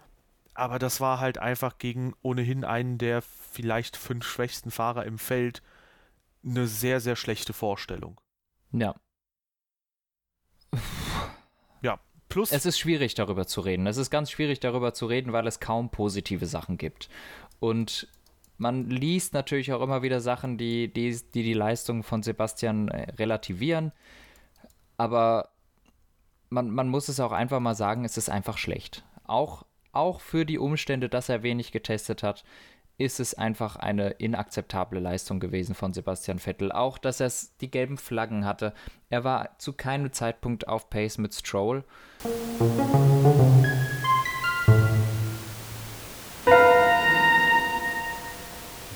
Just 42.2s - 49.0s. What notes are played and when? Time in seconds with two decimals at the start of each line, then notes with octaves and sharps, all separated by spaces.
42.25 A#3
42.60 A#2
42.78 C#4
42.94 C#3
43.25 D3
43.39 C3
43.64 G#6
44.04 C6
44.25 B6
44.44 F6
44.68 A2
46.47 B4 F5 A#5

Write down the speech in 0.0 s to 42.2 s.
aber das war halt einfach gegen ohnehin einen der vielleicht fünf schwächsten Fahrer im Feld eine sehr, sehr schlechte Vorstellung. Ja. Ja, plus. Es ist schwierig darüber zu reden. Es ist ganz schwierig darüber zu reden, weil es kaum positive Sachen gibt. Und man liest natürlich auch immer wieder Sachen, die die, die, die Leistung von Sebastian äh, relativieren. Aber man, man muss es auch einfach mal sagen, es ist einfach schlecht. Auch, auch für die Umstände, dass er wenig getestet hat, ist es einfach eine inakzeptable Leistung gewesen von Sebastian Vettel. Auch, dass er die gelben Flaggen hatte. Er war zu keinem Zeitpunkt auf Pace mit Stroll